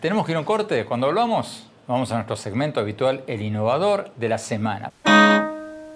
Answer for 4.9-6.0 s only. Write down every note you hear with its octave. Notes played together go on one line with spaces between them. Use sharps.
C#3 G#3 D#4